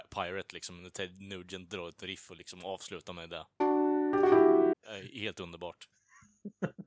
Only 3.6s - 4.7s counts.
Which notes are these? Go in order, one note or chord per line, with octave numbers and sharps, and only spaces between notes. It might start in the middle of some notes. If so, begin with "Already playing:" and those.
Already playing: D4 F#4
G4
F#4
E4 G4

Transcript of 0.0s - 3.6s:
pirate liksom. När Ted Nugent drar ett riff och liksom avslutar med det.